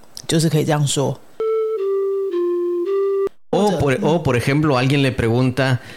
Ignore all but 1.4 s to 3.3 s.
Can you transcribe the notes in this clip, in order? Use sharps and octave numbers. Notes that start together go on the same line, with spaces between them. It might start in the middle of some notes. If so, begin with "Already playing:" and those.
Already playing: A4
G4
F4
G4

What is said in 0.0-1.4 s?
就是可以这样说。